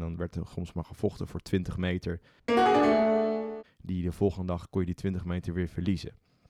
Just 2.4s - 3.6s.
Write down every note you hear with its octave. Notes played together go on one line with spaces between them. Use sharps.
A#3
F#4
G#4
D4
A3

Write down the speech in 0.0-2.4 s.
En dan werd er soms maar gevochten voor 20 meter.